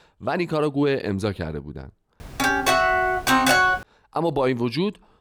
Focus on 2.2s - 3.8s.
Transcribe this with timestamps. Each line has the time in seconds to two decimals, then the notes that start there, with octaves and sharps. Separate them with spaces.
2.40 C#4 G4
2.66 F#4 E5 F#5
3.27 C4 D#4 F#4
3.46 F#4 C#5 E5 F#5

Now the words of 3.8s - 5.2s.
اما با این وجود